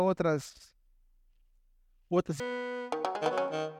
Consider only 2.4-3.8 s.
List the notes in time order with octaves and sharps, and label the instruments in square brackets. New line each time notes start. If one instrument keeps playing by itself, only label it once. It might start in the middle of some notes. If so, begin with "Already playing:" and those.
Already playing: [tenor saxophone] B3
[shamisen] D#3
F#3
G#3
[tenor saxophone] D#3
[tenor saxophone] F#3 [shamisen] B3
[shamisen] C#4
[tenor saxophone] D#3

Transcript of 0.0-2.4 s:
outras outras